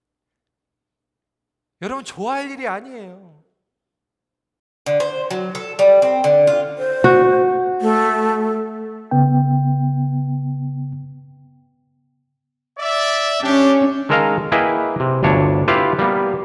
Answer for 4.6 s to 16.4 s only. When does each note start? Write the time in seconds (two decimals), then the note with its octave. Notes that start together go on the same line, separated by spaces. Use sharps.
4.86 D3
5.00 C5
5.31 F#3
5.55 A4
5.79 G3
6.02 C4
6.24 D3
6.47 F4
6.78 C5
7.04 F#4
7.81 A3
9.11 C#3 B3 G5
12.79 D5 E5
13.42 C#4 D4 G4
14.09 D#3 G#3 A4 A#4 D#5 F5
14.52 A#3 E4 G#4 B4 D#5 G5
15.00 C3
15.23 G1 D2 D4 C#5
15.68 E4 F4 G4 B4 F5
15.99 G3 A#3 B3